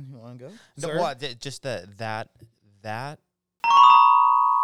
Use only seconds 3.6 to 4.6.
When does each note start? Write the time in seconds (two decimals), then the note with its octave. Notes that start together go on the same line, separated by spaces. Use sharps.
3.64 A#5
3.70 C#6
3.77 B5
3.83 D#6
3.90 A#5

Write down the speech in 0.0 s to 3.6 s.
You want to go? No, Sir? what? th- Just that that that